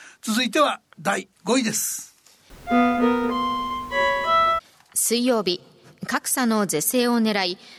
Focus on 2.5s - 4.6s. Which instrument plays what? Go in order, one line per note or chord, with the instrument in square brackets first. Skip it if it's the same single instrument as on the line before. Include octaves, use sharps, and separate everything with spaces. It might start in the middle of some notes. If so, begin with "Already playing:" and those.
[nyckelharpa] B3 F5
B3 A#4
C6
C#5 B5
E5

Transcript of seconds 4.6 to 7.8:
水曜日格差の是正を狙い